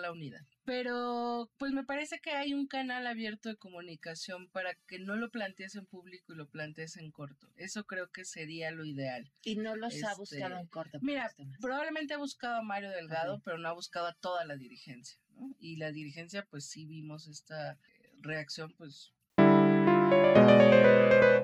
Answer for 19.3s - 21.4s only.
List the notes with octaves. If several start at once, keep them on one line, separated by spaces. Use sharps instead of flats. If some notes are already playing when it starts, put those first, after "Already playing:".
D3 G3 E4
F4
C#5
D5
B2 G#3 D#5
D5
C#5
C5
B4
C5
B4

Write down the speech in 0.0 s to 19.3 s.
la unidad. Pero pues me parece que hay un canal abierto de comunicación para que no lo plantees en público y lo plantees en corto. Eso creo que sería lo ideal. Y no los ha buscado este, en corto. Mira, probablemente ha buscado a Mario Delgado, pero no ha buscado a toda la dirigencia. Y la dirigencia, pues sí vimos esta eh, reacción, pues